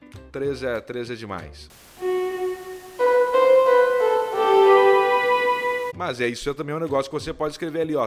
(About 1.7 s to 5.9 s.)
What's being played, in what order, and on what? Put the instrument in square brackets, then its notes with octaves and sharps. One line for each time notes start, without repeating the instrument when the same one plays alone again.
[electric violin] F#4
[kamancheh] B4
C5
B4
A4
[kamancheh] G4 [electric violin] A4
[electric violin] B4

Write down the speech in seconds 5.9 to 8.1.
Mas é isso é também um negócio que você pode escrever ali, ó.